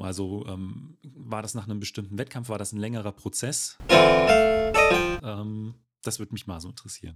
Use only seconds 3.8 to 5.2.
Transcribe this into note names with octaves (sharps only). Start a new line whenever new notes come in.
D3 E3 C4 F4 A#4
A3 F5
A4 D5 D#5
F3 G5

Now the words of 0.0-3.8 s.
Also ähm, war das nach einem bestimmten Wettkampf? War das ein längerer Prozess?